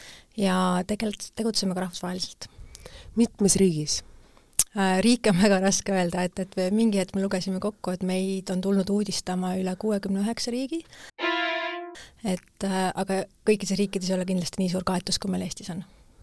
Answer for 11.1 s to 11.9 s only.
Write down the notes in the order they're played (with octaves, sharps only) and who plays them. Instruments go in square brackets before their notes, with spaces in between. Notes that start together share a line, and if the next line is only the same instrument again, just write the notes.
[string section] E4 F4